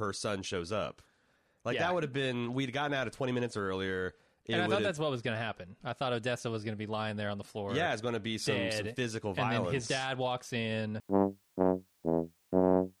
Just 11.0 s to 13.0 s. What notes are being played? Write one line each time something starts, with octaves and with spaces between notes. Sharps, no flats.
G2
F#2
E2
F#2